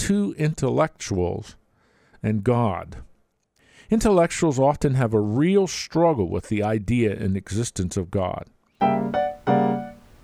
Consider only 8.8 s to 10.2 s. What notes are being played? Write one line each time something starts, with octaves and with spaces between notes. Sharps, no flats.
C#3 G3 A#3 E5 G5
D5 F#5
C#3 G3 A#3 D5 F#5